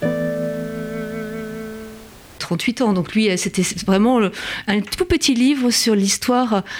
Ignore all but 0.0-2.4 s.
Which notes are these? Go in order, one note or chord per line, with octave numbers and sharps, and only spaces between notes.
E3 A3 B3 D5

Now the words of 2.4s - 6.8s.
38 ans, donc lui, c'était vraiment le- un tout petit livre sur l'histoire,